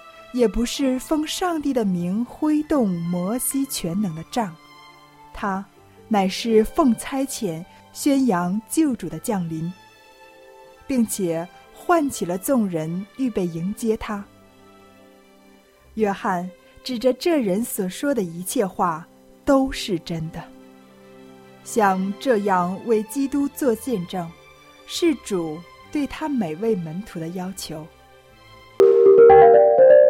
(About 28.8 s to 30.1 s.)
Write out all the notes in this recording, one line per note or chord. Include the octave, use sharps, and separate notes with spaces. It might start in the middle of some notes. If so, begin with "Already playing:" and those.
Already playing: G4 A#4
G4
A#4
G5
F5
D5
C5
D5